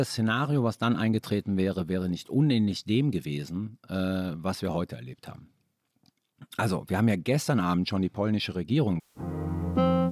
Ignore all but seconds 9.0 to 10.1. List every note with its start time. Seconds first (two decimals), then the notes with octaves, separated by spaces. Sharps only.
9.18 F2 D#3
9.77 F3 C4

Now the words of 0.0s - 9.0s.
das Szenario, was dann eingetreten wäre, wäre nicht unähnlich dem gewesen, äh, was wir heute erlebt haben. Also, wir haben ja gestern Abend schon die polnische Regierung